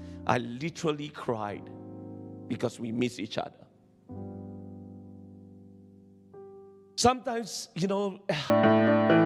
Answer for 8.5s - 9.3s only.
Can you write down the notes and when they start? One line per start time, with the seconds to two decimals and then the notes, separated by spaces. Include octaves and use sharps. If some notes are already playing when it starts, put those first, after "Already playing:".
Already playing: A2 D4
8.63 A2
8.87 D4
9.10 E3